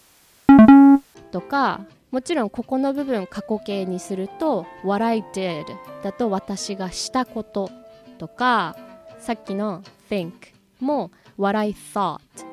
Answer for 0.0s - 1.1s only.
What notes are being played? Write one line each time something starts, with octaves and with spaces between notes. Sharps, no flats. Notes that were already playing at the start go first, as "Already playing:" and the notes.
C#4
A3
C#4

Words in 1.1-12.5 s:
とかもちろんここの部分過去形にすると What I did だと私がしたこととか さっきの think も What I thought